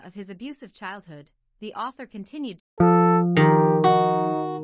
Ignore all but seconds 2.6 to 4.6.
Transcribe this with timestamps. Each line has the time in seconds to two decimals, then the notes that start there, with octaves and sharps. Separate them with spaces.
2.80 F3 A4
3.37 D#3 G4
3.84 D#4 F#4